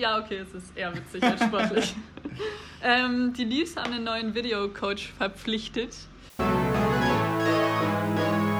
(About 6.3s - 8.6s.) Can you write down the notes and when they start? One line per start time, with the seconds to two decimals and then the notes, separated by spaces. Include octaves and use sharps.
6.39 C#2 B2 F#3 A3 A4
6.74 C#2 B2 F#3 A3 G#4
6.93 B4
7.01 C#5
7.10 A2 E3 A3
7.40 C#5
7.45 A2 E3 A3 D#5
7.81 G#2 E3 G#3
8.16 G#2 E3 G#3 C#5